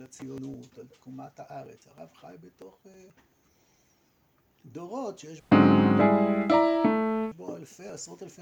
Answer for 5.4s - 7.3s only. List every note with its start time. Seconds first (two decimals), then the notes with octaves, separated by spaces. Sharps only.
5.51 G#2 D3 F#3 G#3 C4 C#4
5.99 G3 G#3 E4 G#4
6.50 E4 D5 A#5
6.84 A3